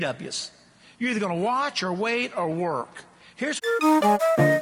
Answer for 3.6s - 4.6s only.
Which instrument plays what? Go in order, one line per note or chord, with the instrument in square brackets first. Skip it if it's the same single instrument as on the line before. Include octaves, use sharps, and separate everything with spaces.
[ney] A#4 [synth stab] A6
[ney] D#4 [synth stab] D#6
[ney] G#3 [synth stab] D5
[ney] E5
[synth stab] D3 F3 A#3 [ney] D#5